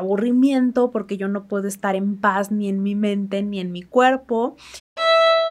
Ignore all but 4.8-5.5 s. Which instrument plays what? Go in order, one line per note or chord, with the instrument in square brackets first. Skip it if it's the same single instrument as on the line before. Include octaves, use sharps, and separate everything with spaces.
[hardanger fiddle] E5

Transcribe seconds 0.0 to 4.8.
aburrimiento porque yo no puedo estar en paz ni en mi mente ni en mi cuerpo.